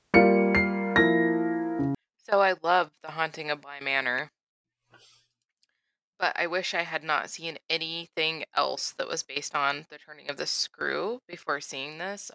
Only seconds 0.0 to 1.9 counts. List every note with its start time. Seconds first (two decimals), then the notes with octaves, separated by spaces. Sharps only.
0.14 G3 A#3 F4 C#7
0.55 C7
0.96 F3 A#3 E4 A#6
1.79 C#3